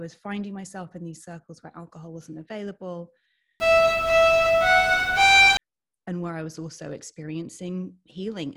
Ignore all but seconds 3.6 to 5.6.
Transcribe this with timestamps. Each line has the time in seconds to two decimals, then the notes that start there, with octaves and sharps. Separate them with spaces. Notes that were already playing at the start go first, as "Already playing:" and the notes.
Already playing: E5
4.07 E5
4.62 F#5
5.17 G5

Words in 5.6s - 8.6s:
and where I was also experiencing healing